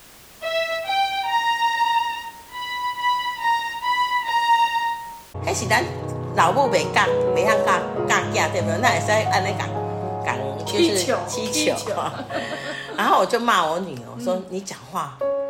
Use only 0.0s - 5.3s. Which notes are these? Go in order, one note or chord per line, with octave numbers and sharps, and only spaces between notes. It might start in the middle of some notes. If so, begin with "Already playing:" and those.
E5
G5
A#5
B5
B5
A#5
B5
A#5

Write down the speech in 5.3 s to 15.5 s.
黑是咱老母没干，没样干干架对不对？那也是按那讲讲就是气球。然后我就骂我女儿，我说你讲话